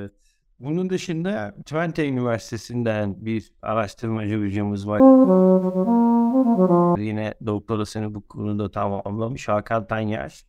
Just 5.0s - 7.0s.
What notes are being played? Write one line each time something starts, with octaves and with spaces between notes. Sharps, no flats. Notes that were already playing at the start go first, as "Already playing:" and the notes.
Already playing: C4
F#3
F#3
F#3
A#3
C4
A#3
F#3
F3